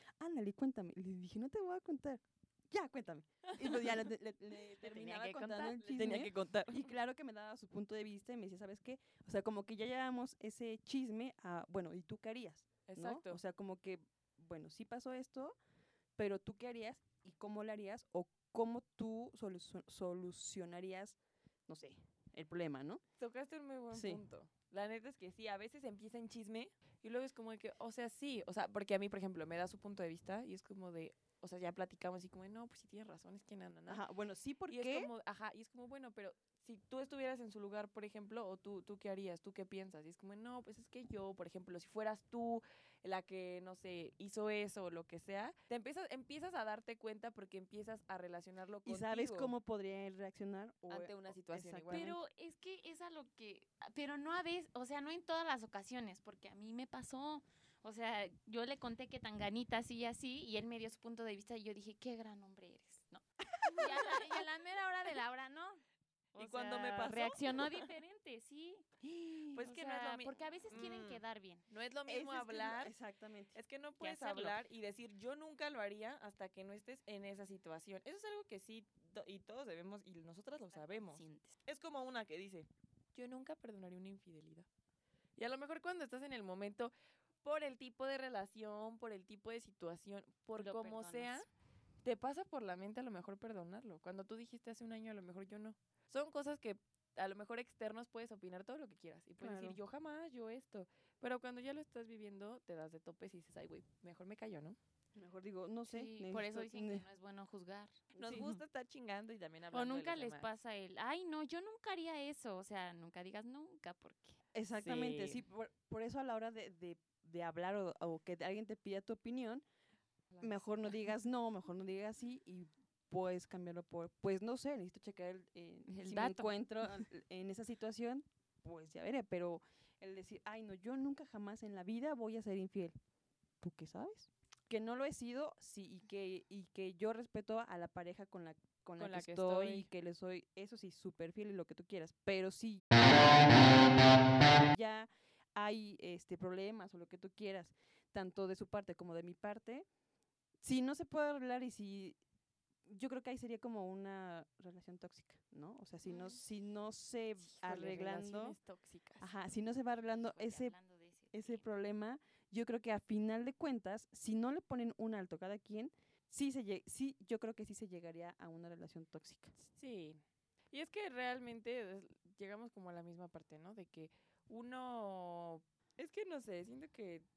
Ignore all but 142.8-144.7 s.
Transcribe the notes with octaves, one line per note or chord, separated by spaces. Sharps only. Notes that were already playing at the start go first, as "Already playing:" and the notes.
A#2
C3
D3
A#2
C3
C3
D3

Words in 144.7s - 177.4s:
ya hay este problemas o lo que tú quieras, tanto de su parte como de mi parte, si no se puede arreglar y si yo creo que ahí sería como una relación tóxica, ¿no? O sea, si no Mm. si no se Híjole, arreglando, relaciones tóxicas. ajá, si no se va arreglando híjole, ese ese problema, yo creo que a final de cuentas, si no le ponen un alto cada quien, sí se sí yo creo que sí se llegaría a una relación tóxica. Sí. Y es que realmente llegamos como a la misma parte, ¿no? De que uno, es que no sé, siento que